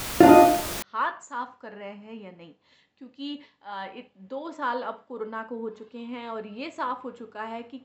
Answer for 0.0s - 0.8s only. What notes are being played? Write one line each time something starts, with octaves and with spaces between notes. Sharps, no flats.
D4 F4 D#5 F5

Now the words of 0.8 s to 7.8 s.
हाथ साफ़ कर रहे हैं या नहीं? क्योंकि दो साल अब कोरोना को हो चुके हैं और ये साफ़ हो चुका है कि